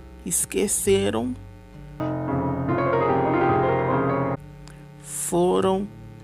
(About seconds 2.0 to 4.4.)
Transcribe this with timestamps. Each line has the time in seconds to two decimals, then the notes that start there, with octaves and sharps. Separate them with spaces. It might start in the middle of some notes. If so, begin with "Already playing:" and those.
Already playing: F1 D#4
2.28 F2 C#3
2.68 F1 F4
2.78 C#5
2.86 C5
2.93 A#4
3.01 G#4
3.08 F2 C#3 G4
3.26 D#4
3.34 F4
3.41 G4
3.48 F1 G#4
3.63 C5
3.69 A#4
3.88 F2 C#3 C5
4.09 C#5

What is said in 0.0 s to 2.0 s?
esqueceram